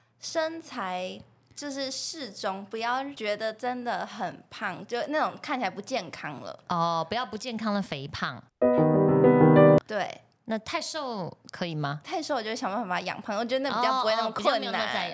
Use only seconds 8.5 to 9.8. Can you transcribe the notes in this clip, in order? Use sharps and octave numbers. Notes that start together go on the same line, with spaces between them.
B3 D#5
D#3
G3
C3
B3
D#3
G3 D5